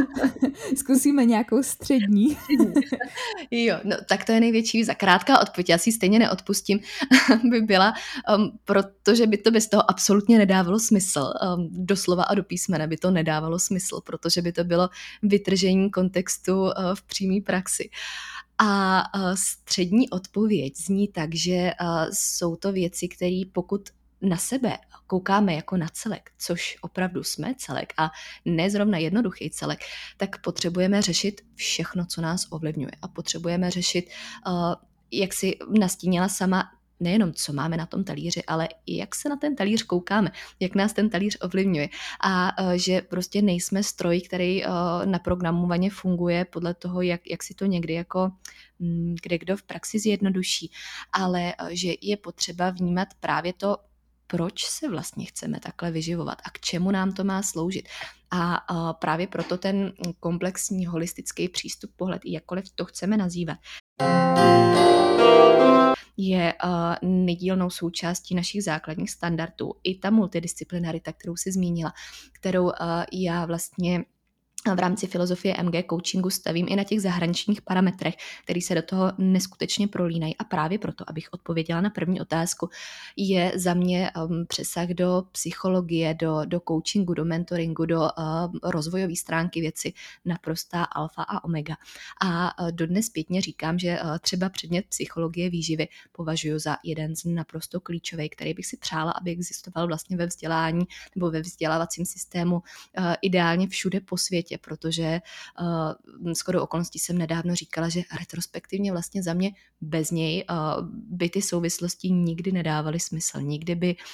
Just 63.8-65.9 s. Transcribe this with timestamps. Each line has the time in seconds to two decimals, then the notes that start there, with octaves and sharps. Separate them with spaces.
64.00 C#3 F3 C4
64.36 A#2 F3 G4
64.73 F#2 A#2 D4 G4 G#4
65.18 E3 A#3
65.58 C4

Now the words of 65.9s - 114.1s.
je nedílnou součástí našich základních standardů. I ta multidisciplinarita, kterou si zmínila, kterou já vlastně v rámci filozofie MG coachingu stavím i na těch zahraničních parametrech, které se do toho neskutečně prolínají. A právě proto, abych odpověděla na první otázku, je za mě um, přesah do psychologie, do, do coachingu, do mentoringu, do uh, rozvojové stránky věci naprostá alfa a omega. A uh, dodnes zpětně říkám, že uh, třeba předmět psychologie výživy považuji za jeden z naprosto klíčových, který bych si přála, aby existoval vlastně ve vzdělání nebo ve vzdělávacím systému uh, ideálně všude po světě světě, protože uh, skoro okolností jsem nedávno říkala, že retrospektivně vlastně za mě bez něj uh, by ty souvislosti nikdy nedávaly smysl, nikdy by